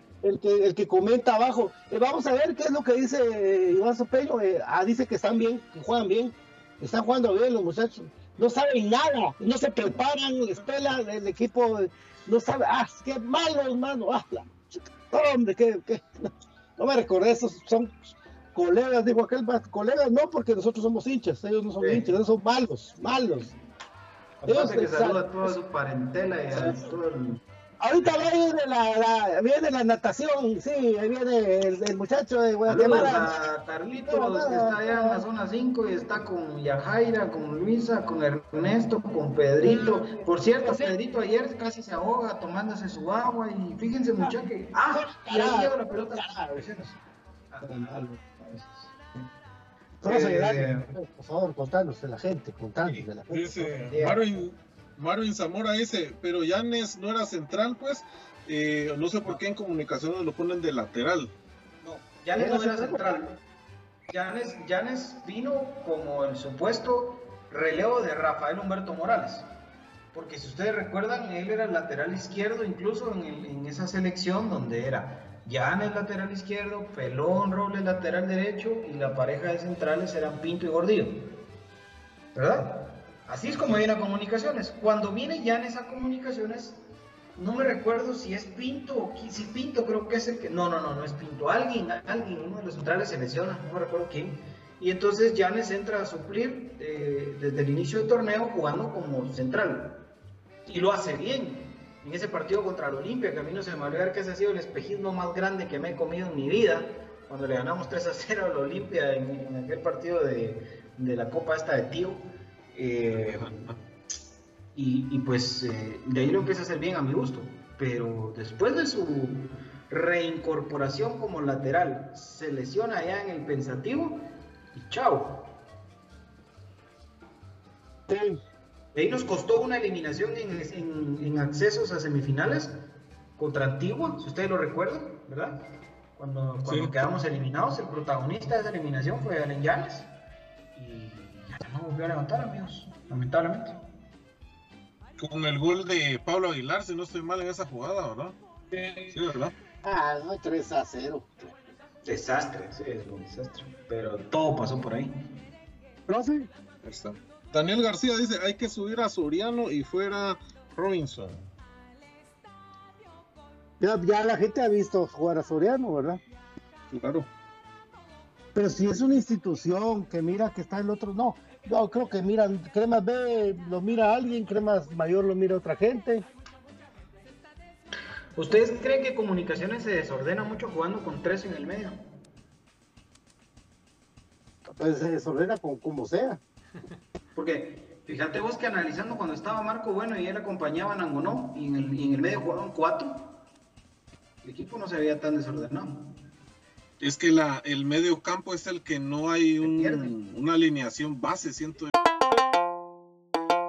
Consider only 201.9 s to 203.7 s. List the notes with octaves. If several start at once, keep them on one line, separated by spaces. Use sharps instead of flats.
F4
E4
C4
A#3
C4
F3
E3
F3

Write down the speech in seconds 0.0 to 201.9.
el, que, el que comenta abajo. Eh, vamos a ver qué es lo que dice eh, Iván Sopeño. Eh, ah, dice que están bien, que juegan bien. Están jugando bien los muchachos. no saben nada, no se preparan, les pela el equipo, no sabe, ah, qué malos, mano, ah, la, hombre, que, no, me recordé, esos son colegas, digo aquel colegas no, porque nosotros somos hinchas, ellos no son hinchas, ellos son malos, malos. Ellos que saluda a toda su parentela y a todo el Ahorita viene la, la, viene la natación, sí, ahí viene el, muchacho de Guatemala. A Carlitos, que está allá en la zona 5 y está con Yajaira, con Luisa, con Ernesto, con Pedrito. Por cierto, Pedrito ayer casi se ahoga tomándose su agua y fíjense muchachos Ah, y ahí lleva la pelota. Eh, por favor, contanos de la gente, contanos de la gente. Dice Marvin, Marvin Zamora dice, pero Yanes no era central, pues. Eh, no sé por qué en comunicaciones lo ponen de lateral. No, Yanes no era central. Yanes, vino como el supuesto relevo de Rafael Humberto Morales. Porque si ustedes recuerdan, él era el lateral izquierdo, incluso en, esa selección donde era Yanes lateral izquierdo, Pelón Robles lateral derecho y la pareja de centrales eran Pinto y Gordillo. ¿Verdad? Así es como viene a comunicaciones. Cuando viene ya en esa comunicaciones, no me recuerdo si es Pinto o si Pinto creo que es el que. No, no, no, no es Pinto. Alguien, alguien, uno de los centrales se no me recuerdo quién. Y entonces Janes entra a suplir eh, desde el inicio del torneo jugando como central. Y lo hace bien. En ese partido contra el Olimpia, que a mí no se me olvidar que ese ha sido el espejismo más grande que me he comido en mi vida. Cuando le ganamos 3 a 0 al Olimpia en, aquel partido de, la Copa esta de Tío eh, y, pues eh, de ahí lo empieza a hacer bien a mi gusto. Pero después de su reincorporación como lateral, se lesiona allá en el pensativo y chao. De ahí nos costó una eliminación en, accesos a semifinales contra Antigua, si ustedes lo recuerdan, ¿verdad? Cuando, cuando quedamos eliminados, el protagonista de esa eliminación fue Allen Llanes no volvió a levantar, amigos, lamentablemente. Con el gol de Pablo Aguilar, si no estoy mal en esa jugada, ¿verdad? Sí, ¿verdad? Ah, no, 3 a 0. Desastre, sí, es un desastre. Pero todo pasó por ahí. ¿No sí? Está. Daniel García dice, hay que subir a Soriano y fuera Robinson. Ya, ya la gente ha visto jugar a Soriano, ¿verdad? Claro. Pero si es una institución que mira que está el otro, no. Yo creo que miran, Cremas B lo mira alguien, Cremas Mayor lo mira otra gente. ¿Ustedes creen que Comunicaciones se desordena mucho jugando con tres en el medio? Pues se desordena con como sea. Porque fíjate vos que analizando cuando estaba Marco Bueno y él acompañaba a Nangonó y en el, y en el medio jugaban cuatro, el equipo no se veía tan desordenado. Es que la, el medio campo es el que no hay una alineación base, siento